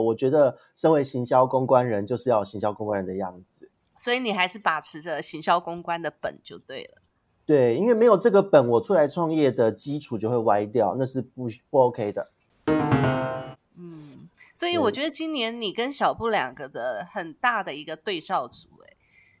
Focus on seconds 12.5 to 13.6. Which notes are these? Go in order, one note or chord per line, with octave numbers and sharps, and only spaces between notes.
D#3
D3
C#3
C3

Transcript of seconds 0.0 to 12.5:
我觉得身为行销公关人，就是要行销公关人的样子。所以你还是把持着行销公关的本就对了。对，因为没有这个本，我出来创业的基础就会歪掉，那是不不 OK 的。